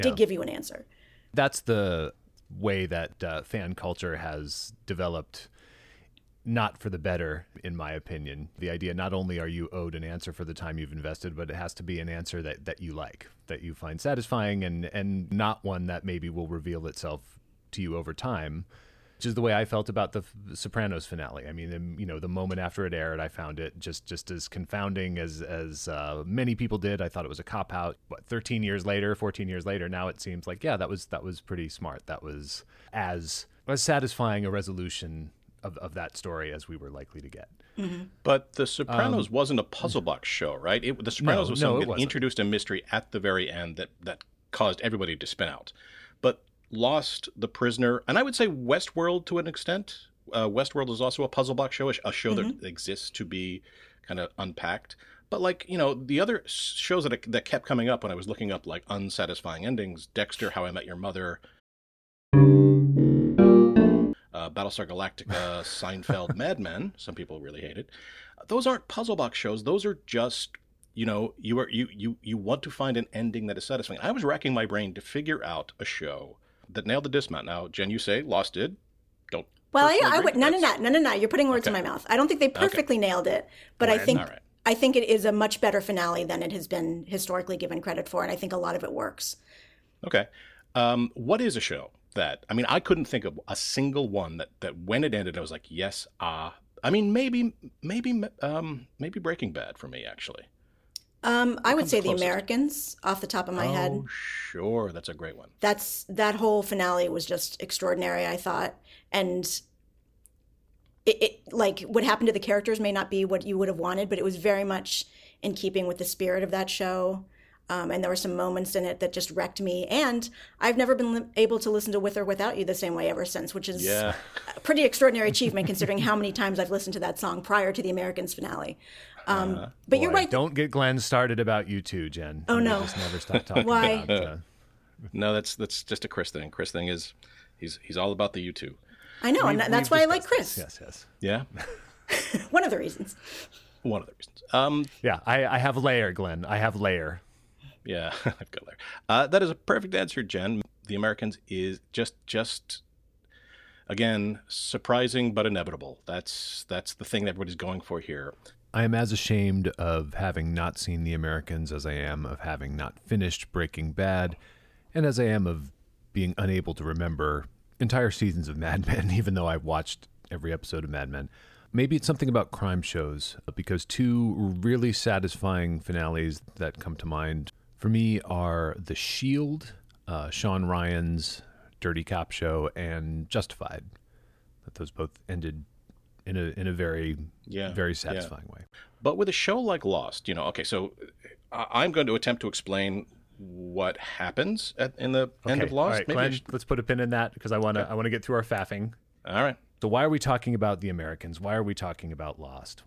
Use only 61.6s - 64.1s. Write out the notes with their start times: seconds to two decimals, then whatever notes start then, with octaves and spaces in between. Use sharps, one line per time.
62.33 G2 C#3
62.96 D#1
63.38 A#2 G3
63.76 A#1 A3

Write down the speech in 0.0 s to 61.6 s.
did give you an answer. That's the way that uh, fan culture has developed. Not for the better, in my opinion. The idea not only are you owed an answer for the time you've invested, but it has to be an answer that, that you like, that you find satisfying, and, and not one that maybe will reveal itself to you over time. Which is the way I felt about the F- Sopranos finale. I mean, um, you know, the moment after it aired, I found it just just as confounding as as uh, many people did. I thought it was a cop out. What, 13 years later, 14 years later, now it seems like yeah, that was that was pretty smart. That was as as satisfying a resolution of, of that story as we were likely to get. But The Sopranos wasn't a puzzle box show, right? It, the Sopranos was something it that wasn't. introduced a mystery at the very end that, that caused everybody to spin out. But Lost, The Prisoner, and I would say Westworld to an extent. Uh, Westworld is also a puzzle box show, a, show that exists to be kind of unpacked. But like you know, the other shows that that kept coming up when I was looking up like unsatisfying endings: Dexter, How I Met Your Mother,